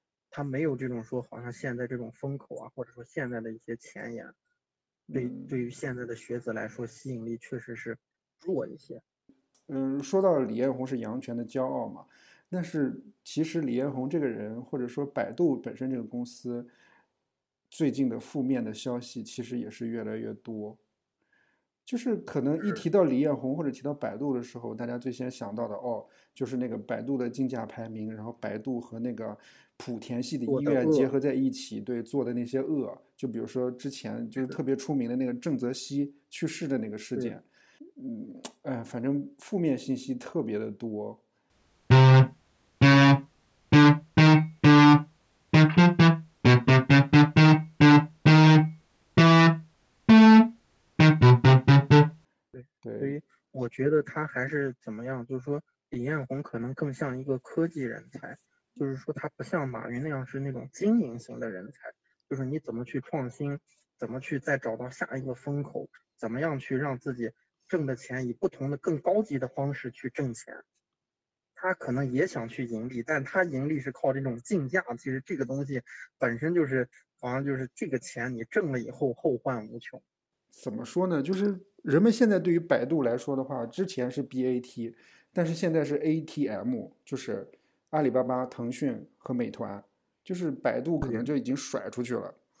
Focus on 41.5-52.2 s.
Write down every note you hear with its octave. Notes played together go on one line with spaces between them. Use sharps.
C3
C#3
D3
D#3
D3
D#3
F3
E3
B2
C3
C#3
D3
D#3
D3
D#3
E3
A3
D#3
B2
C3
C#3
D3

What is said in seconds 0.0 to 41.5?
他没有这种说好像现在这种风口啊，或者说现在的一些前沿，对对于现在的学子来说，吸引力确实是弱一些。嗯，说到李彦宏是阳泉的骄傲嘛。但是其实李彦宏这个人，或者说百度本身这个公司，最近的负面的消息其实也是越来越多。就是可能一提到李彦宏或者提到百度的时候，大家最先想到的哦，就是那个百度的竞价排名，然后百度和那个莆田系的医院结合在一起，对做的那些恶，就比如说之前就是特别出名的那个郑则熙去世的那个事件。嗯，哎，反正负面信息特别的多。